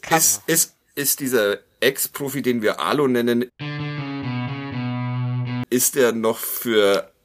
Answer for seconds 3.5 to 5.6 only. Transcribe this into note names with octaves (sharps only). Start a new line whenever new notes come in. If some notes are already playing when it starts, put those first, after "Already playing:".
D3
D3
C#3
B2
C#3
B2
B2